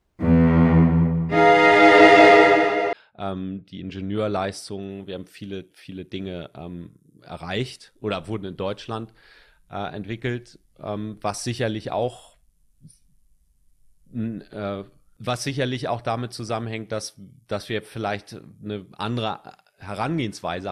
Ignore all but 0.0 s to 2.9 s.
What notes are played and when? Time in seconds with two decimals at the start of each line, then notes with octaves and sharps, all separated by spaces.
0.21 E2
1.33 D#4 G#4 B4 F5